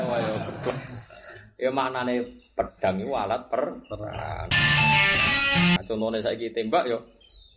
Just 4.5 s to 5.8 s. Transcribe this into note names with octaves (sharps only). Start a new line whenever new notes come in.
D3 F4
D2 A5
G3
E4 G4
C#4
F3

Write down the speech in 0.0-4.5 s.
Wah ya. Ya maknane pedang iku alat per perang.